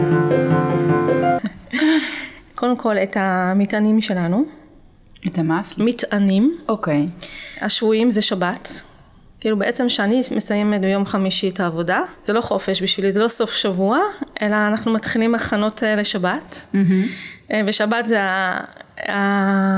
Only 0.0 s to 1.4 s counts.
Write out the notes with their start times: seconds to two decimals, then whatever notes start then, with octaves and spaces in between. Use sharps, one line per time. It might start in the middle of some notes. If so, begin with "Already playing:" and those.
Already playing: D3 F3
0.11 D3
0.31 C4
0.50 D3
0.70 F3
0.89 D3
1.08 C4
1.23 F5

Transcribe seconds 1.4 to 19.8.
קודם כל את המטענים שלנו, את המס? מטענים, אוקיי. השבויים זה שבת. כאילו בעצם כשאני מסיימת ביום חמישי את העבודה, זה לא חופש בשבילי, זה לא סוף שבוע, אלא אנחנו מתחילים הכנות אה, לשבת. אה, ושבת זה ה-